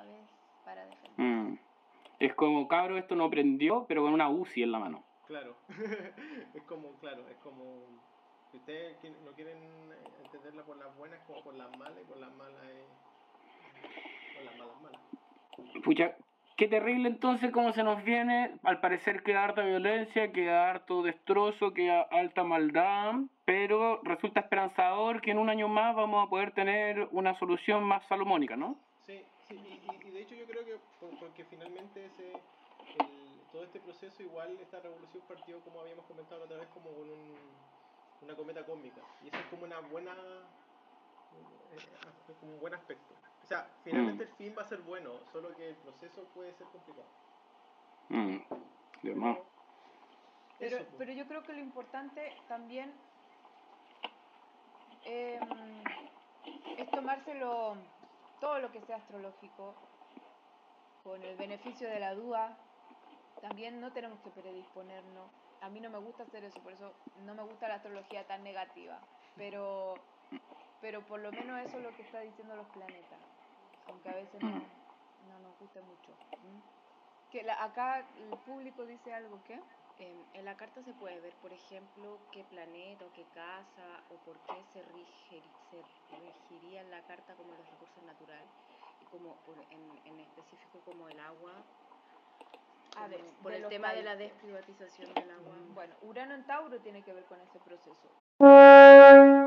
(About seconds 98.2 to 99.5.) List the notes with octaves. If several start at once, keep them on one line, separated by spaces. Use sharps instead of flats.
C#4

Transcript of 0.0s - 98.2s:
vez para defender. mm, es como, cabro, esto no prendió, pero con una UCI en la mano. Claro. es como, claro, es como. Si ustedes no quieren eh, entenderla por las buenas, como por las malas, y por las malas es. Por las malas, malas. Pucha, qué terrible entonces cómo se nos viene. Al parecer queda harta violencia, queda harto destrozo, queda alta maldad, pero resulta esperanzador que en un año más vamos a poder tener una solución más salomónica, ¿no? Sí, sí, y, de hecho yo creo que por- porque finalmente ese, el- todo este proceso, igual esta revolución partió, como habíamos comentado la otra vez, como con un, una cometa cósmica. Y eso es como una buena, eh, como un buen aspecto. O sea, finalmente el fin va a ser bueno, solo que el proceso puede ser complicado. Mm. De más. Pero, pues. pero yo creo que lo importante también em, es tomárselo todo lo que sea astrológico con el beneficio de la duda. También no tenemos que predisponernos. A mí no me gusta hacer eso, por eso no me gusta la astrología tan negativa. Pero, pero por lo menos eso es lo que está diciendo los planetas. Aunque a veces no, no nos guste mucho. ¿Mm? Que acá el público dice algo, ¿qué? En la carta se puede ver, por ejemplo, qué planeta o qué casa o por qué se, rige, se regiría en la carta como los recursos naturales y como en, en específico como el agua, de- como por el tema de la desprivatización del agua. Bueno, Urano en Tauro tiene que ver con ese proceso